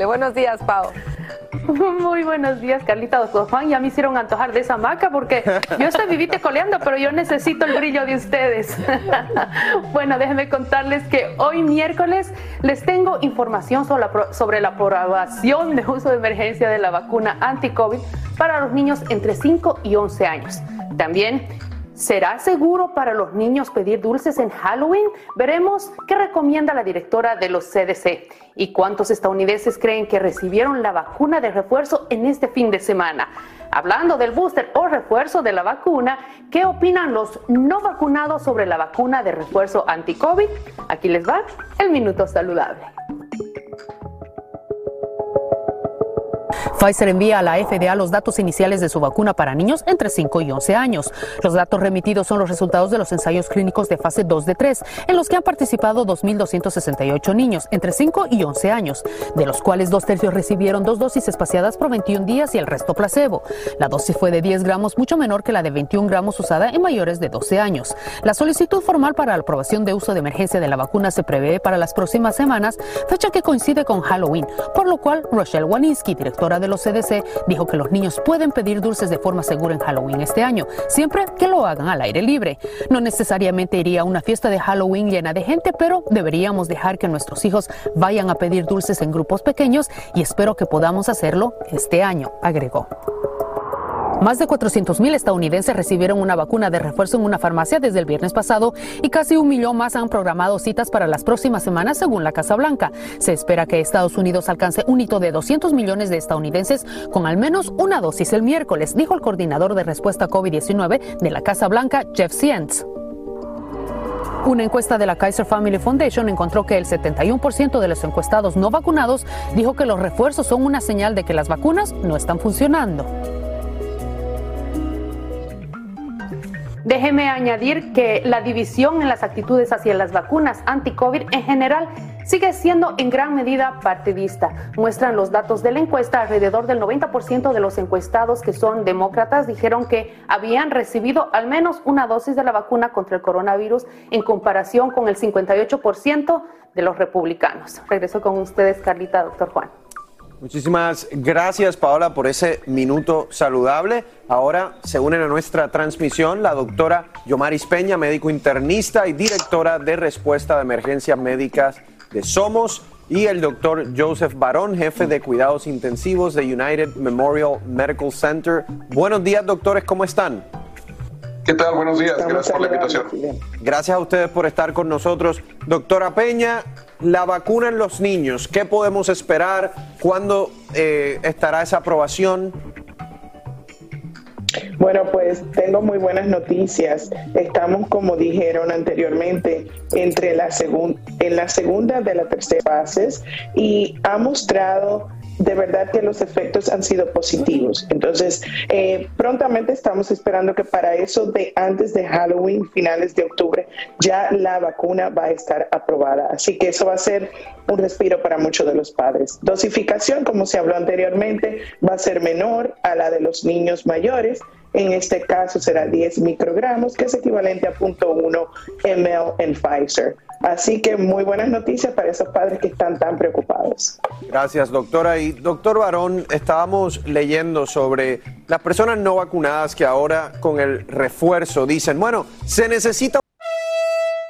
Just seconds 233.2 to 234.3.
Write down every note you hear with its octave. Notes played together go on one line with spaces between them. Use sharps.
E5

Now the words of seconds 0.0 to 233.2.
Buenos días, Pau. Muy buenos días, Carlita, doctor Juan. Ya me hicieron antojar de esa maca porque yo estoy vivite coleando, pero yo necesito el brillo de ustedes. bueno, déjenme contarles que hoy miércoles les tengo información sobre la, sobre aprobación de uso de emergencia de la vacuna anti-COVID para los niños entre 5 y 11 años. También ¿Será seguro para los niños pedir dulces en Halloween? Veremos qué recomienda la directora de los CDC y cuántos estadounidenses creen que recibieron la vacuna de refuerzo en este fin de semana. Hablando del booster o refuerzo de la vacuna, ¿qué opinan los no vacunados sobre la vacuna de refuerzo anti-COVID? Aquí les va el minuto saludable. Pfizer envía a la FDA los datos iniciales de su vacuna para niños entre 5 y 11 años. Los datos remitidos son los resultados de los ensayos clínicos de fase 2 de 3, en los que han participado 2.268 niños entre 5 y 11 años, de los cuales dos tercios recibieron dos dosis espaciadas por 21 días y el resto placebo. La dosis fue de 10 gramos, mucho menor que la de 21 gramos usada en mayores de 12 años. La solicitud formal para la aprobación de uso de emergencia de la vacuna se prevé para las próximas semanas, fecha que coincide con Halloween, por lo cual Rochelle Waniski, directora de los CDC, dijo que los niños pueden pedir dulces de forma segura en Halloween este año, siempre que lo hagan al aire libre. No necesariamente iría a una fiesta de Halloween llena de gente, pero deberíamos dejar que nuestros hijos vayan a pedir dulces en grupos pequeños y espero que podamos hacerlo este año, agregó. Más de 400.000 estadounidenses recibieron una vacuna de refuerzo en una farmacia desde el viernes pasado y casi un millón más han programado citas para las próximas semanas según la Casa Blanca. Se espera que Estados Unidos alcance un hito de 200 millones de estadounidenses con al menos una dosis el miércoles, dijo el coordinador de respuesta COVID-19 de la Casa Blanca, Jeff Sientz. Una encuesta de la Kaiser Family Foundation encontró que el 71% de los encuestados no vacunados dijo que los refuerzos son una señal de que las vacunas no están funcionando. Déjeme añadir que la división en las actitudes hacia las vacunas anti-COVID en general sigue siendo en gran medida partidista. Muestran los datos de la encuesta, alrededor del 90% de los encuestados que son demócratas dijeron que habían recibido al menos una dosis de la vacuna contra el coronavirus en comparación con el 58% de los republicanos. Regreso con ustedes, Carlita, doctor Juan. Muchísimas gracias, Paola, por ese minuto saludable. Ahora se unen a nuestra transmisión la doctora Yomaris Peña, médico internista y directora de respuesta de emergencias médicas de Somos, y el doctor Joseph Barón, jefe de cuidados intensivos de United Memorial Medical Center. Buenos días, doctores, ¿cómo están? ¿Qué tal? Buenos días, gracias por la invitación. Gracias a ustedes por estar con nosotros. Doctora Peña, la vacuna en los niños, ¿qué podemos esperar? ¿Cuándo eh, estará esa aprobación? Bueno, pues tengo muy buenas noticias. Estamos, como dijeron anteriormente, entre la en la segunda de las tercera fases y ha mostrado de verdad que los efectos han sido positivos. Entonces, eh, prontamente estamos esperando que para eso de antes de Halloween, finales de octubre, ya la vacuna va a estar aprobada. Así que eso va a ser un respiro para muchos de los padres. Dosificación, como se habló anteriormente, va a ser menor a la de los niños mayores. En este caso será 10 microgramos, que es equivalente a 0.1 ml en Pfizer. Así que muy buenas noticias para esos padres que están tan preocupados. Gracias, doctora. Y doctor Barón, estábamos leyendo sobre las personas no vacunadas que ahora con el refuerzo dicen, bueno, se necesita